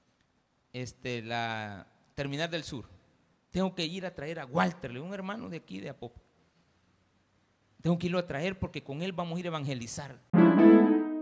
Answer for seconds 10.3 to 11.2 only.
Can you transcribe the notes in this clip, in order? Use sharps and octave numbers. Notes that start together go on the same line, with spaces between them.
F3 G3 G#3 C#4 D4 E4
G#3 A3 B3 E4 A4
D#4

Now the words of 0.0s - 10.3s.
este, la terminal del sur. Tengo que ir a traer a Walter, un hermano de aquí de Apopo. Tengo que irlo a traer porque con él vamos a ir a evangelizar.